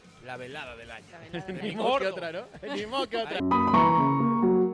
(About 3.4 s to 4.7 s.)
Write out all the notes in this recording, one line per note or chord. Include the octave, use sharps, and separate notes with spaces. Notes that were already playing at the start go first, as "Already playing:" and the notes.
Already playing: F#2
A#3 B5 D#6
B5
E3 A#5 C#6
C#3
A#3
F#3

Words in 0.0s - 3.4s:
La velada del año. La velada del Ni modo que otra, ¿no? Ni modo que otra.